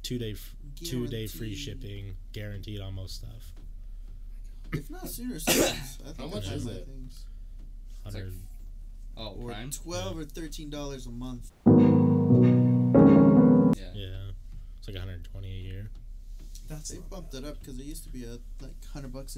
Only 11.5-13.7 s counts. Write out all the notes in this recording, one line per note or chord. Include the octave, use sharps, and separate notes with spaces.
G#2 D#3 F#3 B3
B2 F#3
F2 D#3 G#3 C#4
C#4
B3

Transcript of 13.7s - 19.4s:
Yeah. yeah, it's like 120 a year. That's They not bumped it up because it used to be a like hundred bucks